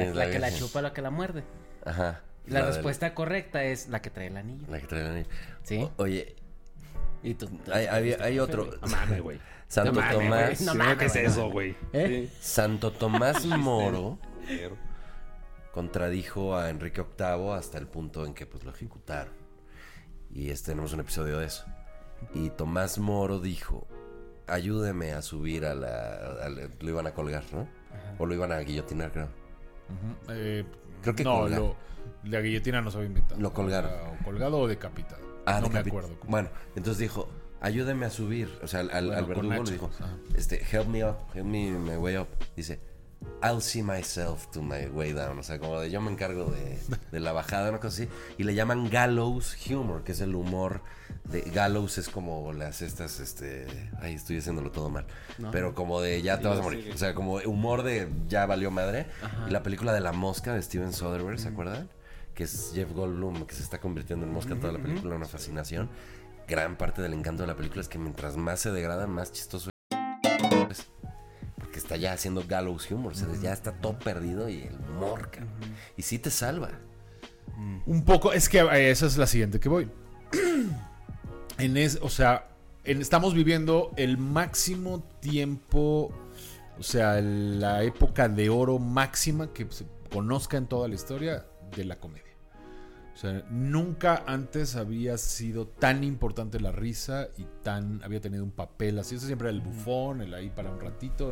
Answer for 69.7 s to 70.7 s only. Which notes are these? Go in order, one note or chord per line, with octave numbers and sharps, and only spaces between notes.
C4
D4 D5 E5 F5
D2 F#5
D2 G2 D#4 A4 B4